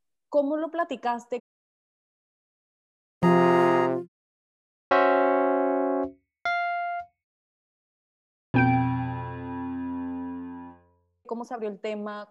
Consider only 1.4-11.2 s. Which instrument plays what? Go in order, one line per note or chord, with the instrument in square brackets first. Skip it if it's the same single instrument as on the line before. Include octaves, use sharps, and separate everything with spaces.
[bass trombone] C3 [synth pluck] F3 [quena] F4 [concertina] G#4 A#5
[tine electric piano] C#4 F#4 C5 E5
F5
[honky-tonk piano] F2 [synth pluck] B2 G5 D7